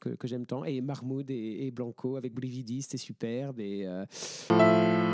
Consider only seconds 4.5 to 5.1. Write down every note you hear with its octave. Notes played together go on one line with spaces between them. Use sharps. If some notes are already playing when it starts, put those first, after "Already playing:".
Already playing: A2 F3
E5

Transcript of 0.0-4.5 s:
que, que j'aime tant. Et Marmoud et, et Blanco avec Brividi, c'était superbe. Et euh,